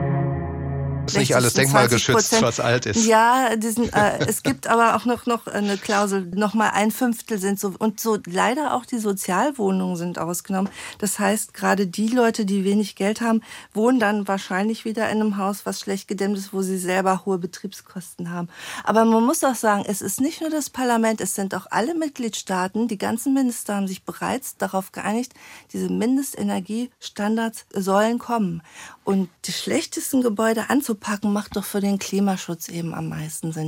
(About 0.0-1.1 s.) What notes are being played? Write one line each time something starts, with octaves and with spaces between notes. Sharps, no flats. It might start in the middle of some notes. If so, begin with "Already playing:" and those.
Already playing: F2 C#3 E3 F3
E2 C#3 E3